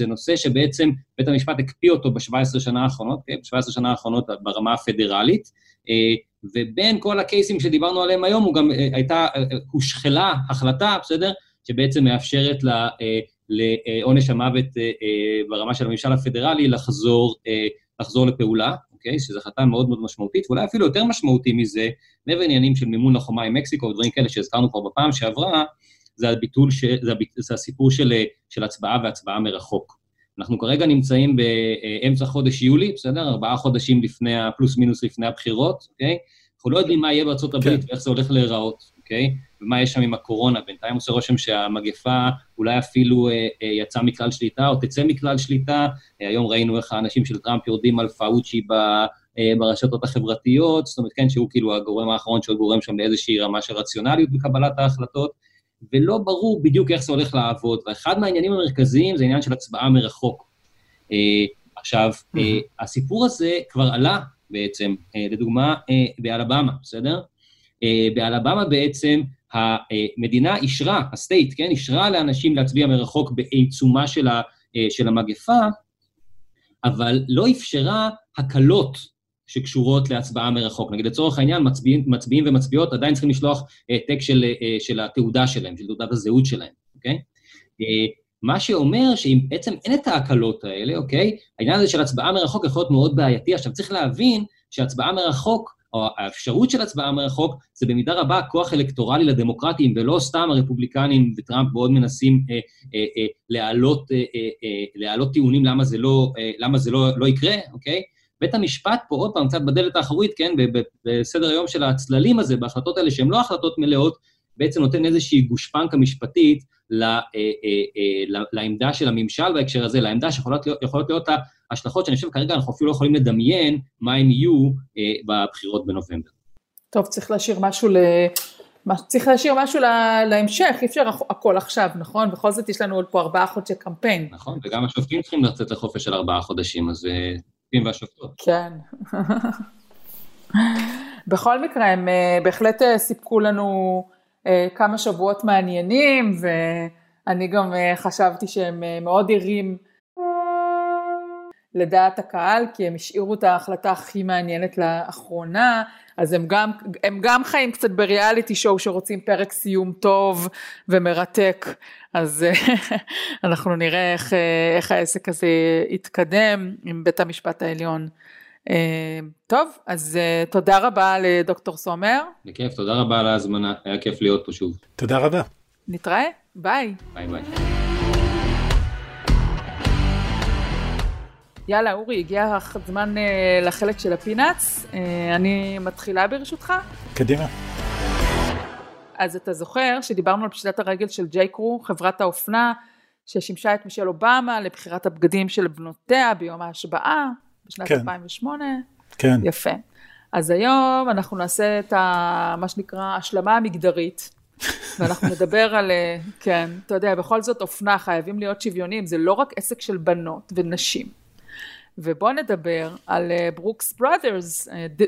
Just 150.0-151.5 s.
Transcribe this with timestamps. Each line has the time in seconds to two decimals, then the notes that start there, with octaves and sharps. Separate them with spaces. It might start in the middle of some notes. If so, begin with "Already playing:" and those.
150.20 F4